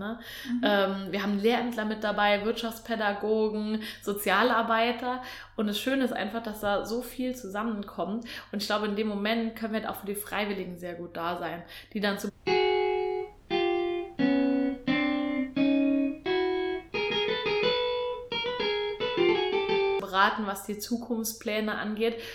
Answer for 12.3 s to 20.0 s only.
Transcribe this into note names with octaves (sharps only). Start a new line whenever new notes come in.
F#4 G#4
F4 G4
B3 C#4
C4 D4
C#4 D#4
E4 F#4
G#4 A#4
G#4 A#4
A4 B4
G#4 A#4
A4 B4
A#4
B4
G#4 A#4
A4 B4
F4 G4
A4
F#4 G#4
G4 A4
G4 A4